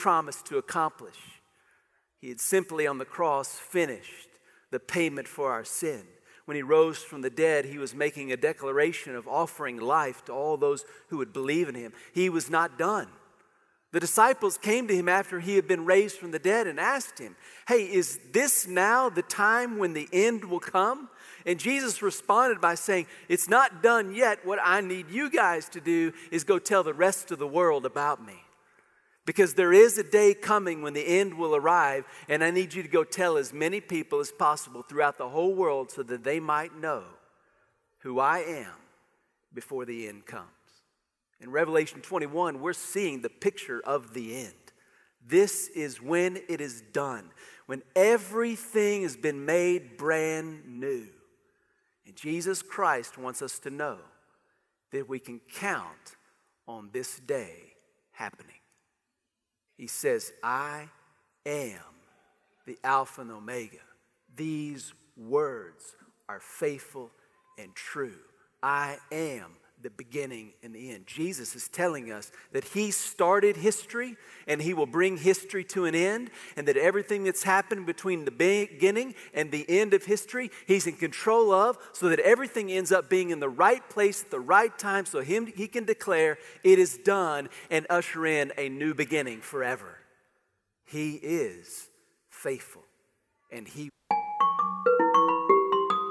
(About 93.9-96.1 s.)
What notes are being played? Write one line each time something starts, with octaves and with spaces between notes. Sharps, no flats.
G#5
C#6
D6
B4
E4
C#6
B5
G4
C6
D#6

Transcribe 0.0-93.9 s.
promised to accomplish. He had simply on the cross finished the payment for our sin. When he rose from the dead, he was making a declaration of offering life to all those who would believe in him. He was not done. The disciples came to him after he had been raised from the dead and asked him, Hey, is this now the time when the end will come? And Jesus responded by saying, It's not done yet. What I need you guys to do is go tell the rest of the world about me. Because there is a day coming when the end will arrive, and I need you to go tell as many people as possible throughout the whole world so that they might know who I am before the end comes. In Revelation 21, we're seeing the picture of the end. This is when it is done, when everything has been made brand new. And Jesus Christ wants us to know that we can count on this day happening. He says, I am the Alpha and Omega. These words are faithful and true. I am the beginning and the end. Jesus is telling us that He started history and He will bring history to an end, and that everything that's happened between the beginning and the end of history, He's in control of, so that everything ends up being in the right place at the right time, so him, He can declare it is done and usher in a new beginning forever. He is faithful and He